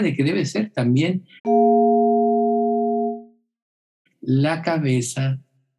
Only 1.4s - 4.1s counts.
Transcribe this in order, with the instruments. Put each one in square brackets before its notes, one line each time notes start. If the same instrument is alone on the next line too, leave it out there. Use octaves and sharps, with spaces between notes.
[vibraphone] A#3 G#4 F5